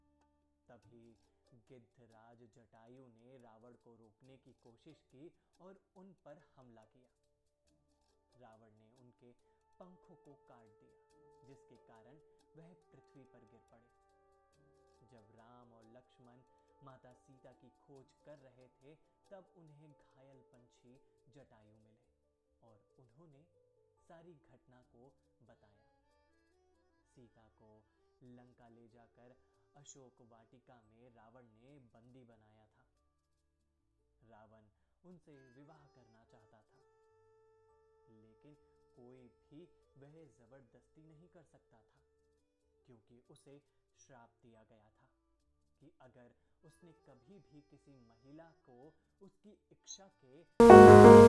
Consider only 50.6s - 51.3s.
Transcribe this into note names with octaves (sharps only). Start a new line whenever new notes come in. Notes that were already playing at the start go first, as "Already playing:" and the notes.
Already playing: A#3
G#2 F#4
G#2
A#3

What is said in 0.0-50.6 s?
तभी गिद्धराज जटायु ने रावण को रोकने की कोशिश की और उन पर हमला किया। रावण ने उनके पंखों को काट दिया, जिसके कारण वह पृथ्वी पर गिर पड़े। जब राम और लक्ष्मण माता सीता की खोज कर रहे थे, तब उन्हें घायल पंछी जटायु मिले और उन्होंने सारी घटना को बताया। सीता को लंका ले जाकर अशोक वाटिका में रावण ने बंदी बनाया था। रावण उनसे विवाह करना चाहता था। लेकिन कोई भी वह ज़बरदस्ती नहीं कर सकता था, क्योंकि उसे श्राप दिया गया था कि अगर उसने कभी भी किसी महिला को उसकी इच्छा के